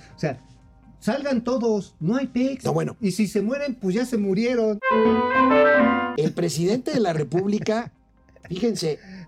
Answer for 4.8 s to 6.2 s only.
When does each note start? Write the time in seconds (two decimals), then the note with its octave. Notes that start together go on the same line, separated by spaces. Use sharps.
4.83 C5
4.90 A3 B4
5.05 B3
5.31 C4 C5
5.40 B4
5.50 D4 A4
5.64 G4
5.74 C4
5.79 B3 F4